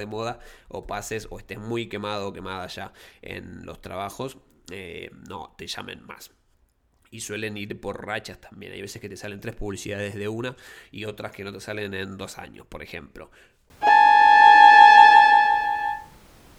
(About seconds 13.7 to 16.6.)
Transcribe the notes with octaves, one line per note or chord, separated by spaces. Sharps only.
G#5 A5